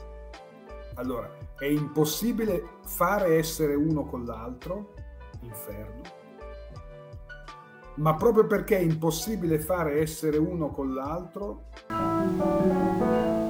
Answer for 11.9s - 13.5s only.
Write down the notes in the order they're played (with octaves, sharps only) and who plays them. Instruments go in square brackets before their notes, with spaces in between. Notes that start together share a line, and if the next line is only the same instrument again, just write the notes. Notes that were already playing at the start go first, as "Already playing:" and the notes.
Already playing: [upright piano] A2 [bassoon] E4
[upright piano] A1
F#3
[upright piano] A1 [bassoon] D4
[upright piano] F#3
[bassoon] C#4
[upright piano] A1
[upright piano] A3 [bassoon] B3
[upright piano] E4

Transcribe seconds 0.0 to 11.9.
Allora, è impossibile fare essere uno con l'altro, inferno, ma proprio perché è impossibile fare essere uno con l'altro,